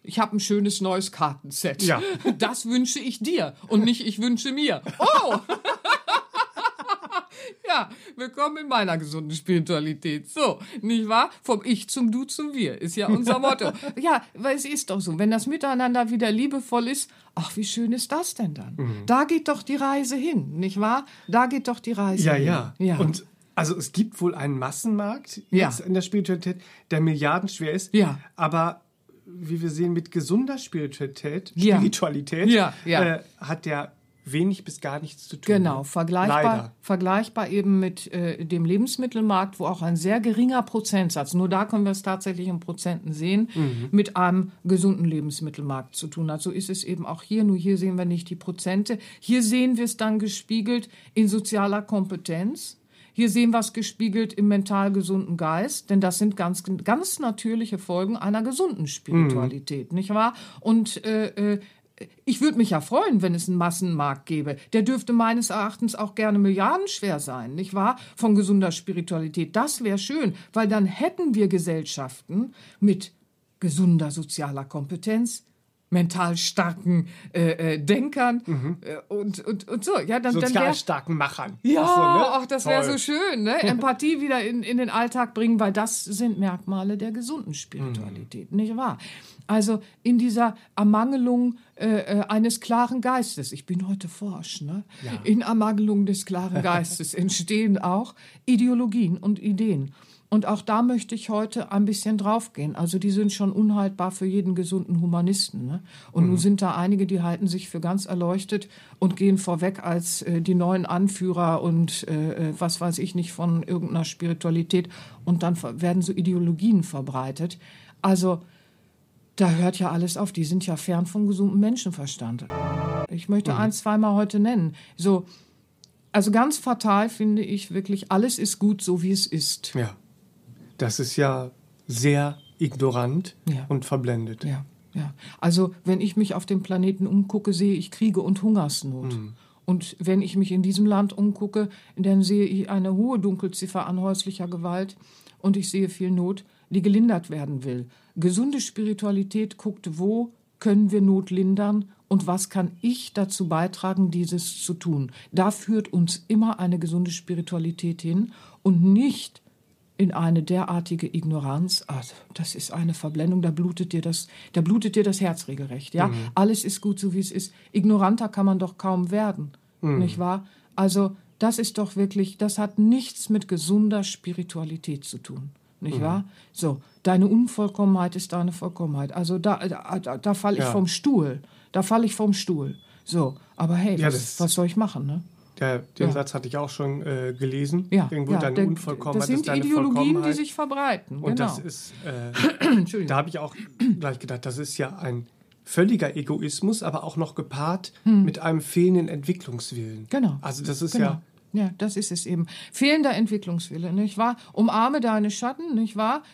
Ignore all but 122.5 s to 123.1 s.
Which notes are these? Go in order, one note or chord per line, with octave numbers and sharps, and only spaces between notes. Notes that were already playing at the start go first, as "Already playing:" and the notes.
Already playing: F2 C#3 E3 A4 D5 D#5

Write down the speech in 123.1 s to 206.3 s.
Ich möchte eins, zweimal heute nennen. So, also ganz fatal finde ich wirklich, alles ist gut, so wie es ist. Ja. Das ist ja sehr ignorant Ja. und verblendet. Ja, ja. Also wenn ich mich auf dem Planeten umgucke, sehe ich Kriege und Hungersnot. Und wenn ich mich in diesem Land umgucke, dann sehe ich eine hohe Dunkelziffer an häuslicher Gewalt und ich sehe viel Not, die gelindert werden will. Gesunde Spiritualität guckt, wo können wir Not lindern und was kann ich dazu beitragen, dieses zu tun. Da führt uns immer eine gesunde Spiritualität hin und nicht in eine derartige Ignoranz, ah, das ist eine Verblendung, da blutet dir das, da blutet dir das Herz regelrecht, ja. Alles ist gut, so wie es ist. Ignoranter kann man doch kaum werden, nicht wahr? Also, das ist doch wirklich, das hat nichts mit gesunder Spiritualität zu tun, nicht wahr? So, deine Unvollkommenheit ist deine Vollkommenheit. Also, da, da, da, da falle ich Ja. vom Stuhl, da falle ich vom Stuhl. So, aber hey, Ja, was, was soll ich machen, ne? Der, den Ja. Satz hatte ich auch schon äh, gelesen. Ja, Irgendwo ja, deine Unvollkommenheit das sind ist deine Ideologien, die sich verbreiten. Und genau. das ist, äh, da habe ich auch gleich gedacht, das ist ja ein völliger Egoismus, aber auch noch gepaart mit einem fehlenden Entwicklungswillen. Hm. Genau. Also das ist genau. ja, Ja, das ist es eben. Fehlender Entwicklungswille, nicht wahr? Umarme deine Schatten, nicht wahr?